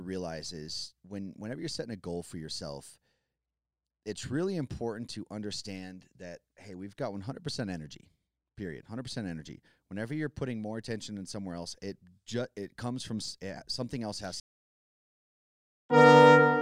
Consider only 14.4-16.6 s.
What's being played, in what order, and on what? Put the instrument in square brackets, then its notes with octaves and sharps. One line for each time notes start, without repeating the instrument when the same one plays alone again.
[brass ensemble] D3 B3 A#4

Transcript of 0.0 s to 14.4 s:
realize is when whenever you're setting a goal for yourself, it's really important to understand that hey, we've got 100% energy. Period. 100% energy. Whenever you're putting more attention in somewhere else, it ju- it comes from s- eh, something else has